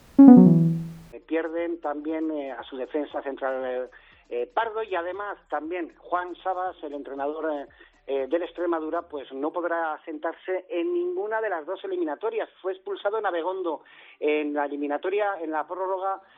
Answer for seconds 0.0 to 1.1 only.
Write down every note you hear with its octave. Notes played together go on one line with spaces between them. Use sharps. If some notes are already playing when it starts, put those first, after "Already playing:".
C#4
B3
F#3
E3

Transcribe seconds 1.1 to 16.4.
pierden también a su defensa central Pardo y además también Juan Sabas, el entrenador eh, del Extremadura, pues no podrá sentarse en ninguna de las dos eliminatorias. Fue expulsado en Abegondo en la eliminatoria, en la prórroga